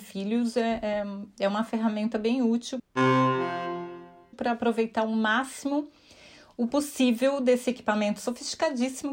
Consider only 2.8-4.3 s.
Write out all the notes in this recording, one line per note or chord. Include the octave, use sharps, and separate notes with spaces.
C3
F3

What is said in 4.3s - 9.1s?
para aproveitar o máximo o possível desse equipamento sofisticadíssimo